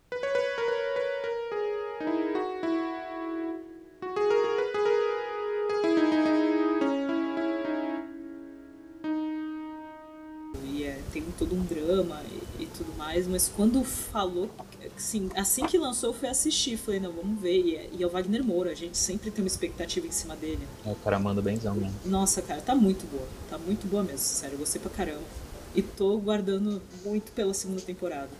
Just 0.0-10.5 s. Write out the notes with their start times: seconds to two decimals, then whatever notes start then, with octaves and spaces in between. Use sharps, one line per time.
0.12 B4
0.23 C#5
0.35 B4
0.58 A#4
0.68 B4
0.96 B4
1.24 A#4
1.52 G#4
2.00 D#4
2.07 E4
2.35 F#4
2.63 E4
4.02 F#4
4.16 G#4
4.30 A#4
4.44 G#4
4.58 B4
4.74 G#4
4.85 A#4
5.69 G#4
5.84 E4
5.97 D#4
6.12 D#4
6.26 D#4
6.81 C#4
7.09 E4
7.37 E4
7.65 D#4
9.04 D#4